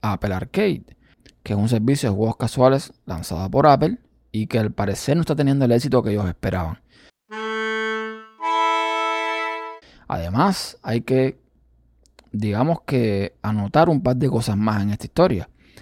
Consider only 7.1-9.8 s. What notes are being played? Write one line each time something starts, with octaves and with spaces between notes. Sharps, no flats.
A3
E4 A4 B5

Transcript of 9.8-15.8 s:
Además, hay que, digamos que, anotar un par de cosas más en esta historia.